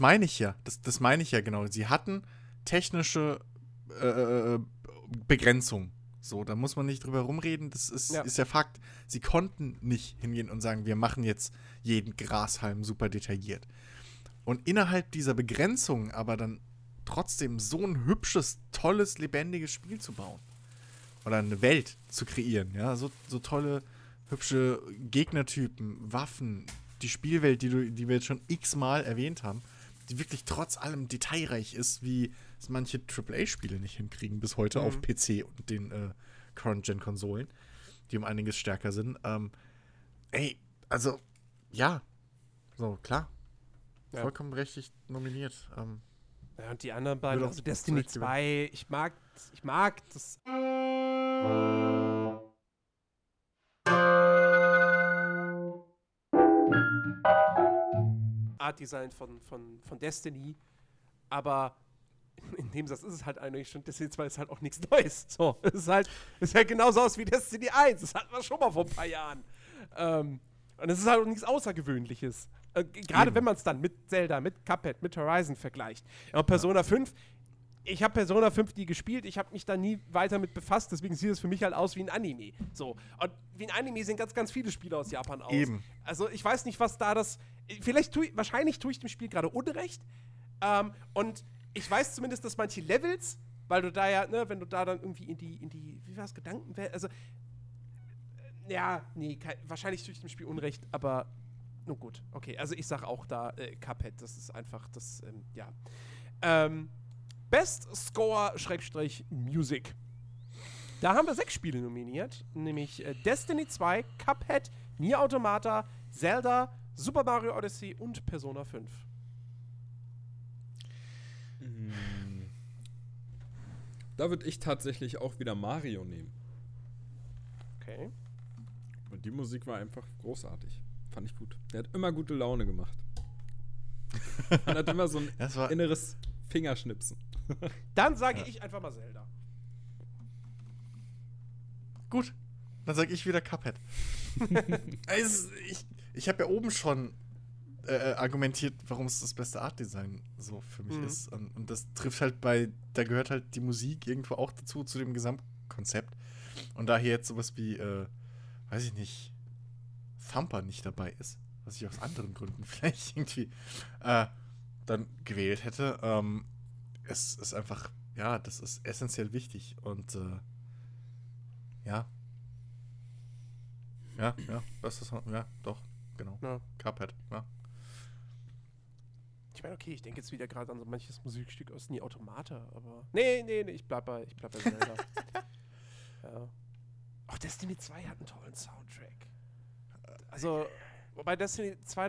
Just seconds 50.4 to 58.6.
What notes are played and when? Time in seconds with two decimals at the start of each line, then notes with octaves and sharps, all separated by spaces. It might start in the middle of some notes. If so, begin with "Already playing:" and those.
50.46 C4
51.42 A2
53.86 F3 D5 F5 D#6 F#6
56.33 D4 E4 F4 G#4 B4 G5
56.70 A#2 D4 F6 G#6
57.25 C#5 D#5 G5 B5 F#6
57.56 F4 E5 F#5 G#5
57.94 A2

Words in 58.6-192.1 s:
Art-Design von, von, von Destiny, aber in dem Satz ist es halt eigentlich schon, Destiny 2 ist halt auch nichts Neues. So, es ist halt, es sieht halt genauso aus wie Destiny 1. Das hatten wir schon mal vor ein paar Jahren. Ähm, und es ist halt auch nichts Außergewöhnliches. Äh, Gerade wenn man es dann mit Zelda, mit Cuphead, mit Horizon vergleicht. Ja, Persona ja. 5, ich habe Persona 5 nie gespielt, ich habe mich da nie weiter mit befasst, deswegen sieht es für mich halt aus wie ein Anime. So. Und wie ein Anime sehen ganz, ganz viele Spiele aus Japan aus. Eben. Also ich weiß nicht, was da das. Vielleicht tue ich, wahrscheinlich tue ich dem Spiel gerade Unrecht. Ähm, und ich weiß zumindest, dass manche Levels, weil du da ja, ne, wenn du da dann irgendwie in die, in die, wie war es, Gedankenwelt, also ja, nee, kein, wahrscheinlich tue ich dem Spiel Unrecht, aber nun gut, okay. Also ich sage auch da äh, Cuphead, das ist einfach das, ähm, ja. Ähm, Best Score Schrägstrich Music. Da haben wir sechs Spiele nominiert, nämlich äh, Destiny 2, Cuphead, Nier Automata, Zelda, Super Mario Odyssey und Persona 5. Da würde ich tatsächlich auch wieder Mario nehmen. Okay. Und die Musik war einfach großartig. Fand ich gut. Der hat immer gute Laune gemacht. Man hat immer so ein inneres Fingerschnipsen. Dann sage ja. ich einfach mal Zelda. Gut. Dann sage ich wieder Cuphead. also, ich ich habe ja oben schon äh, äh, argumentiert, warum es das beste Art-Design so für mich mhm. ist. Und, und, das trifft halt bei, da gehört halt die Musik irgendwo auch dazu, zu dem Gesamtkonzept. Und da hier jetzt sowas wie äh, weiß ich nicht, Thumper nicht dabei ist, was ich aus anderen Gründen vielleicht irgendwie äh, dann gewählt hätte, ähm, es ist einfach, ja, das ist essentiell wichtig und äh, ja. Ja, ja, das ist, ja, doch, genau. Ja. Cuphead, ja. Ich meine, okay, ich denke jetzt wieder gerade an so manches Musikstück aus Nie Automata, aber. Nee, nee, nee, ich bleib bei, ich bleib bei selber. ja. Auch Destiny 2 hat einen tollen Soundtrack. Also, wobei Destiny 2